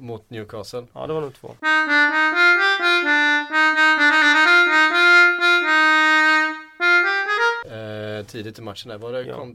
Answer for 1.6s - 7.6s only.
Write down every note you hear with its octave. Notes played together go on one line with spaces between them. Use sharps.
D#4
D4
D#4
F4
G4
F4
D4
D#4
D#4
D4
D#4
D4
D#4
F4
D#4
F4
F4
D#4
F4
G4
G#4
A#4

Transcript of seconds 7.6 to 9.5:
Eh, tidigt i matchen där. Var det Ja.